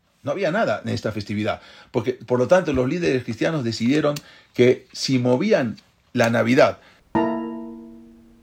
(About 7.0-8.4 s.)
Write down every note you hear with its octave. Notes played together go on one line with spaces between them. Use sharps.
A#3 E4 A5 A#5